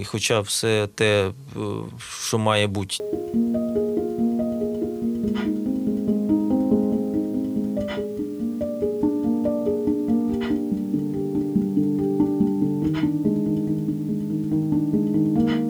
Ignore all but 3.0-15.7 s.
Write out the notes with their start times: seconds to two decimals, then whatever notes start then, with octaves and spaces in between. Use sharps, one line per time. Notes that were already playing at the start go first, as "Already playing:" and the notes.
Already playing: G#4 D#5
3.13 F4
3.34 A#3
3.54 D#5
3.75 G#4
3.97 F4
4.18 A#3
4.39 D#5
4.61 G#4
4.82 F4
5.02 A#3
5.23 G#3
5.45 D#4
5.66 C4
5.87 G#3
6.08 G#3
6.29 D#4
6.50 C4
6.71 G#3
6.92 G#3
7.14 D#4
7.34 C4
7.56 G#3
7.77 D5
7.97 G#4
8.19 D4
8.40 A#3
8.61 D5
8.82 G#4
9.03 D4
9.24 A#3
9.45 D5
9.66 G#4
9.87 D4
10.08 A#3
10.29 G4
10.50 D4
10.72 G3
10.93 D3
11.14 G4
11.35 D4
11.55 G3
11.77 D3
11.99 G4
12.20 D4
12.40 G3
12.62 D3
12.82 D#3
13.03 D4
13.25 G#3
13.46 D#3
13.67 D#3
13.88 D4
14.08 G#3
14.30 D#3
14.51 D#3
14.72 D4
14.93 G#3
15.14 D#3
15.35 A#3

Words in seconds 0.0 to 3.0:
Хоча все те, е, що має бути,